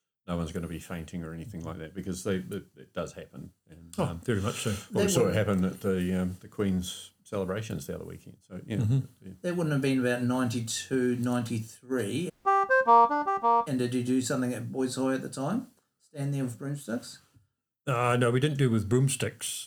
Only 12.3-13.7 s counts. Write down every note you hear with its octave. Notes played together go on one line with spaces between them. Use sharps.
G4
C5
A#3
D4
G4
A#3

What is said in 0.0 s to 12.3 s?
no one's going to be fainting or anything like that, because they it, it does happen, and Oh, um, very much so. well, we saw it happen at the um, the Queen's celebrations the other weekend. So yeah, yeah. That wouldn't have been about 92, 93.